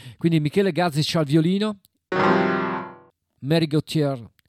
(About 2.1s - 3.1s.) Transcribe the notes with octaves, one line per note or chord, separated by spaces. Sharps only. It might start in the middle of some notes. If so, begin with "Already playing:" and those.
G2 C3 D#3 F3 F#3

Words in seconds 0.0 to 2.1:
Quindi Michele Gazic al violino,